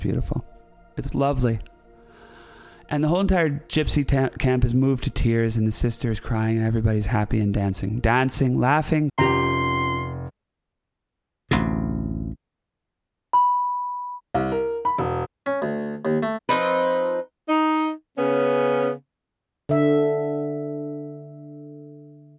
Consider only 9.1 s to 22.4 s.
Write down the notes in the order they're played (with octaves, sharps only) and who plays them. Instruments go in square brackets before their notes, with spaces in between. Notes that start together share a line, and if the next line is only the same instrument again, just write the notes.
[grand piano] F1 [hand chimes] C#4 F4 [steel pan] G4 A#5 [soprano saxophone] C6
[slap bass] A1 D2 C3
[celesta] B5
[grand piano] C2
A#4
B5
E1
[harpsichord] C#4
D2
D#2
A3
[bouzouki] F3 C4 D#4 B4
[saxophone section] D#4
C#3 B3 C#4
[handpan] D3 E5